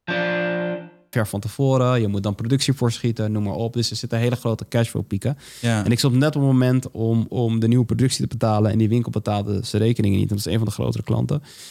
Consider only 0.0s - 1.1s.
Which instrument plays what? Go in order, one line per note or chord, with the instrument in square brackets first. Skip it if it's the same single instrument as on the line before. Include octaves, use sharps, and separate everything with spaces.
[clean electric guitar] F3 D4